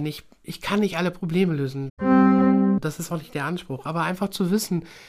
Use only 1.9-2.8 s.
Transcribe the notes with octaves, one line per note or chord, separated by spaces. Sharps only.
G3 C4